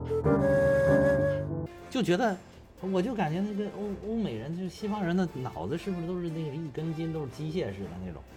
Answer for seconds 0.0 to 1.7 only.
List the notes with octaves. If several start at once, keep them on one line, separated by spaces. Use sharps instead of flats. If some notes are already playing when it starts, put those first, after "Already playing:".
Already playing: E1
A4
D2 C#3 G3 D4 A#4
C#5
E1
D2 C#3 G3 D4
G1
E3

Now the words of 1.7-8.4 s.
就觉得。我就感觉那个欧欧美人，就是西方人的脑子是不是都是那个一根筋，都是机械式的那种，